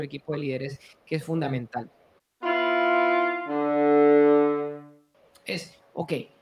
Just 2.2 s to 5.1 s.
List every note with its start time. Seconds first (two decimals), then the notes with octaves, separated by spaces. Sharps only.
2.42 B3 E4 F4
3.48 D3 D4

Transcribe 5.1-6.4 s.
Es, ok,